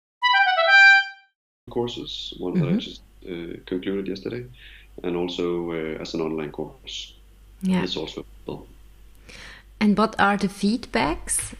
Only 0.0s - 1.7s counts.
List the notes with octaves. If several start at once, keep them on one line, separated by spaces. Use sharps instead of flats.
B5
G5
F#5
E5
G5